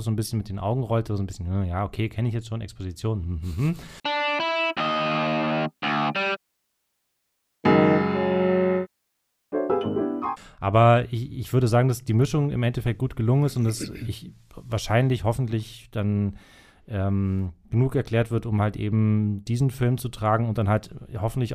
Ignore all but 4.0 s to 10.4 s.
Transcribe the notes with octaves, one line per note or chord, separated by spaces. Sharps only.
D4
E4
D#2 D#5
D2
G3
C#2 F#2 D#3
F#3
D4 F#4 A4 C5 C#5 E5
G4 G#4 B4 F5 G#5 E6
G#1 G#3 A#3 D#4 F#7
B3 D4 E4 G4
G5 G#5 A#5 C6 C#6 D#6